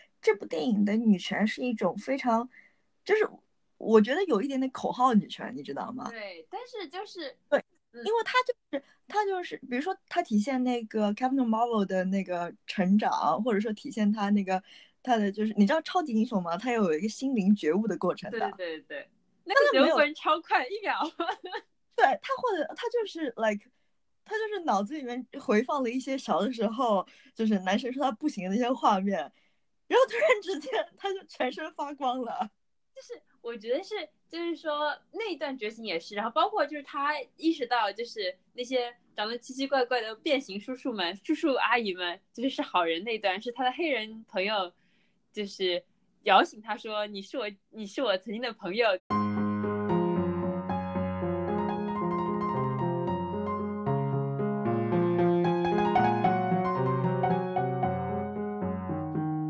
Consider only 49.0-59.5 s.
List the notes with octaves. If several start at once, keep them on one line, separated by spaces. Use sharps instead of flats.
G#2 C6
G#2
G#3
F3 A#5
F#2
F#2
F#2 G#5
F#2
F3
G#3 G#5
A#5
G#5
G#3
A#5
C6
F3 A#5
C6
A#5
G#3 C6
A#5
C6
A#5
C3 C6
A#5
C6
F3 A#5
F#2 A#5
G#3
C6
G#3
C#3 A#5
C#3
G#3
A#2
F3
F3
F3 G#5
G#5
G#3
G#5
A#5
A#2 F#5
G#5
F#3 F#5
F#3
C6
C3 A#5
C6
F#3 A#5
F#5
F#3 G#5
C3 F#5
F#2 F#5
G#3
G#3
F#2
D#3
D#3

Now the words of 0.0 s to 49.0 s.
这部电影的女权是一种非常，就是我觉得有一点点口号女权，你知道吗？对，但是就是对。因为他就是他就是，比如说他体现那个 Captain Marvel 的那个成长，或者说体现他那个 他的就是，你知道超级英雄吗？他有一个心灵觉悟的过程的。对对对，那个觉悟过程超快，一秒。对他或者他就是 like，他就是脑子里面回放了一些小的时候就是男神说他不行的那些画面，然后突然之间他就全身发光了。就是我觉得是。就是说那一段觉醒也是，然后包括就是他意识到就是那些长得奇奇怪怪的变形叔叔们、叔叔阿姨们，就是是好人那段，是他的黑人朋友，就是摇醒他说：“你是我，你是我曾经的朋友。